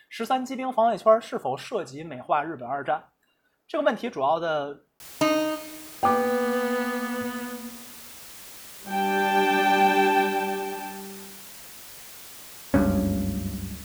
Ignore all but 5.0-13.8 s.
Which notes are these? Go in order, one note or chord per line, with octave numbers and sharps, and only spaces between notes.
D#4
A#3 B3 B4 G5 D6
G3 D4 G5 A5
F#1 C#2 G2 C#4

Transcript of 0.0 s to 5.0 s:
十三机兵防卫圈是否涉及美化日本二战？这个问题主要的